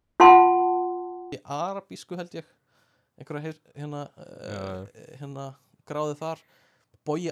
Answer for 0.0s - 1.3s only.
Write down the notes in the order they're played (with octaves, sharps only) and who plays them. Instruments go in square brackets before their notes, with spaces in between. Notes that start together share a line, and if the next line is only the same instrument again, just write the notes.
[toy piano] F4 F#5 A5 C6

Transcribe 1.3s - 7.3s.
í arabísku held ég. Einhverja hér, hérna uh, hérna gráðið þar. Bogi